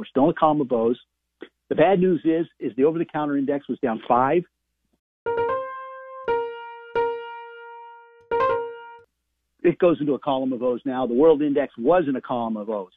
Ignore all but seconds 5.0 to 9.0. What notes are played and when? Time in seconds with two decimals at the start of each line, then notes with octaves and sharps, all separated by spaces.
5.26 A#4
5.37 A#4
5.49 C5
6.28 A#4
6.95 A#4
8.31 A#4
8.40 C5
8.49 A#4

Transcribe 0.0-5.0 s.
We're still in a column of O's. The bad news is, is the over-the-counter index was down five.